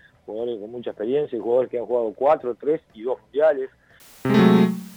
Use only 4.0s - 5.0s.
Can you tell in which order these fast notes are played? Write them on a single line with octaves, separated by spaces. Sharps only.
C3 G#3 A3 F#3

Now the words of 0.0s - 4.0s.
jugadores con mucha experiencia, jugadores que han jugado cuatro, tres y dos mundiales.